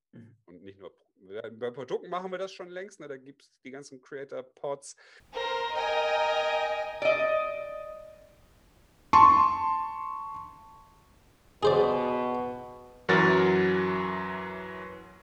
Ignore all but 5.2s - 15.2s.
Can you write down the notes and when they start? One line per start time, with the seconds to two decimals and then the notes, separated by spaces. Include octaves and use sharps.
5.34 A#4 C5
5.74 A#4 D#5 G5 G#5
7.02 D5 D#5
9.13 A5 C6 C#6
11.63 B2 G#4 C5 D5
13.09 F#2 E3 F#3 F#4 A#4 A6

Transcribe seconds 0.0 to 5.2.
Mhm. Und nicht nur bei Produkten machen wir das schon längst. Ne? Da gibt es die ganzen Creator-Pods,